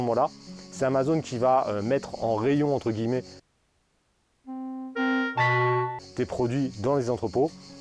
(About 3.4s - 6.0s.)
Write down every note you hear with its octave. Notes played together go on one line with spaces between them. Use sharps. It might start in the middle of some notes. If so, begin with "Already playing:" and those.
C4
C4 A#4
B2 F#4 A5 A6 B6